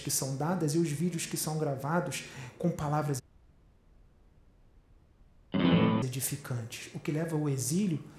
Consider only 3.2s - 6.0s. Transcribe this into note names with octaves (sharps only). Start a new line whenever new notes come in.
F#2
F2
E3
A2